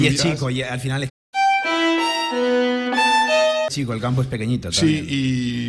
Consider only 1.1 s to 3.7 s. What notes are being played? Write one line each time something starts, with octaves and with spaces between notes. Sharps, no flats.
G5
E4
A#5
B3
A5
D#5